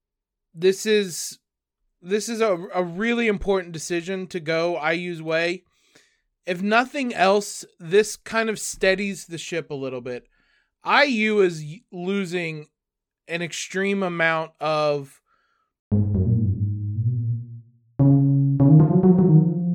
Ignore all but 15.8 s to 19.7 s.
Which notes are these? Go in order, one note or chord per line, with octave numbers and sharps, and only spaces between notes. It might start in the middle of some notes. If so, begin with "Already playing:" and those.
G#2
F#2
A#2
G#2
F#2
G#2
A#2
B2
A#2
C#3
C#3
D#3
F3
F#3
F#3
F3
F#3
D#3
F3